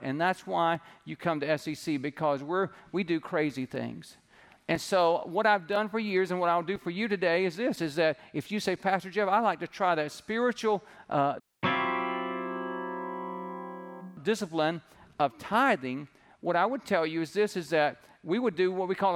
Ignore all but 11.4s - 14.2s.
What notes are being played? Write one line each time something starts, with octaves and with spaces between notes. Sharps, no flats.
F#3 C4 E4 F4 G4